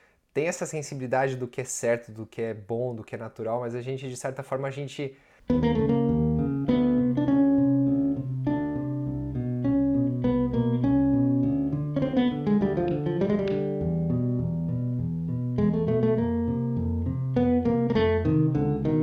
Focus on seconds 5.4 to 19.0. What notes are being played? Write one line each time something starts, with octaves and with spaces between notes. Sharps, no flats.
D#2 B3
A#3
C#3 A3
A#3
D#2
C#3
D2 B3
C3
D4
D2 C#4
C3
D2
C3
D2 D4
C3
C2
B2
C2 C#4
B2
C2 B3
B2 A#3
C2 C#4
B2
D2
D3
C#4
D2 C4
B3
D3
G#3
D2 G3
F3
D3
F3
D2 G3
G#3
G3
D3
E2
B2
E2
B2
E2
B2
E2 G#3
A3
B2 A3
A3
F2 A#3
C3
F2
C3
F2 B3
C3 A#3
A#3
F2 A3
C3 D#3
C#2 D3
B2 D#3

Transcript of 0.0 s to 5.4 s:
tem essa sensibilidade do que é certo, do que é bom, do que é natural, mas a gente, de certa forma, a gente